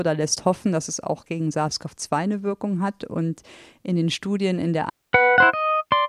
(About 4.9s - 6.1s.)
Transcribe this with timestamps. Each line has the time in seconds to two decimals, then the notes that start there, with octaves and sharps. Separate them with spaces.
5.14 B4 F#5
5.38 E4 C5 F#5
5.53 D#5
5.92 D5 C6